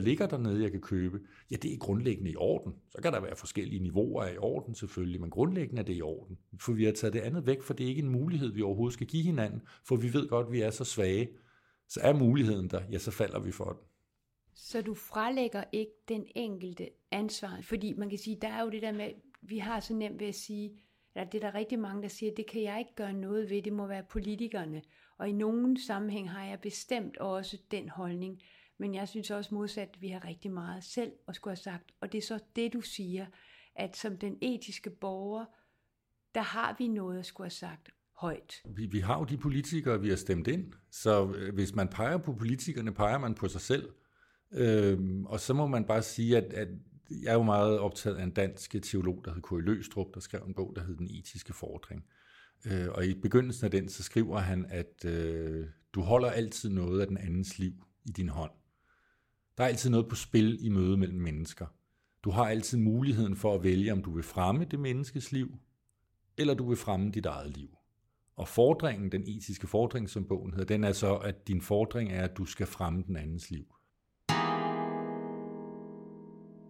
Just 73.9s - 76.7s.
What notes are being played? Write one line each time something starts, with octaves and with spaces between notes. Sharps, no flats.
E3 G#3 A#3 B3 D#4 G4